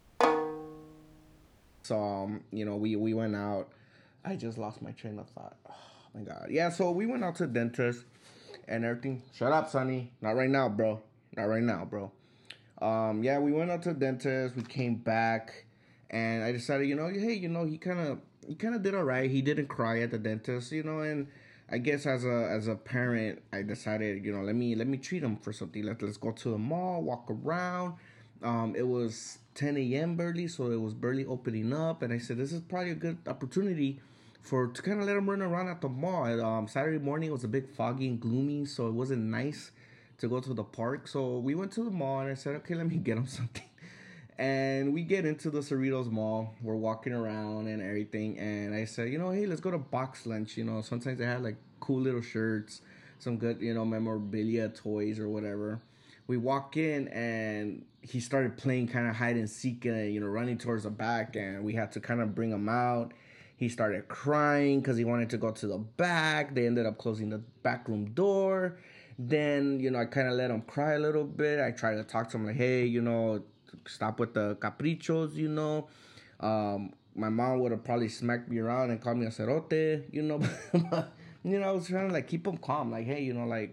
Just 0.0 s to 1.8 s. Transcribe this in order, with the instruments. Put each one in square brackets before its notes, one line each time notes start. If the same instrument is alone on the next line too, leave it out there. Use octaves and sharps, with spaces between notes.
[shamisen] D#3 B3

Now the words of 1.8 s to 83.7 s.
So, um you know we we went out. I just lost my train of thought. Oh my god. Yeah, so we went out to the dentist and everything. Shut up, Sunny. Not right now, bro. Not right now, bro. Um yeah, we went out to the dentist. We came back and I decided, you know, hey, you know, he kind of he kind of did all right. He didn't cry at the dentist, you know, and I guess as a as a parent, I decided, you know, let me let me treat him for something. Let let's go to the mall, walk around. Um, it was 10 a.m. barely, so it was barely opening up, and I said this is probably a good opportunity for to kind of let him run around at the mall. Um, Saturday morning was a bit foggy and gloomy, so it wasn't nice to go to the park. So we went to the mall, and I said, okay, let me get him something. And we get into the Cerritos Mall. We're walking around and everything. And I said, you know, hey, let's go to BoxLunch. You know, sometimes they have like cool little shirts, some good, you know, memorabilia, toys, or whatever. We walk in and he started playing kind of hide and seek and, you know, running towards the back. And we had to kind of bring him out. He started crying because he wanted to go to the back. They ended up closing the back room door. Then, you know, I kind of let him cry a little bit. I tried to talk to him like, hey, you know, stop with the caprichos, you know. Um, my mom would have probably smacked me around and called me a cerote, you know. you know, I was trying to like keep him calm, like, hey, you know, like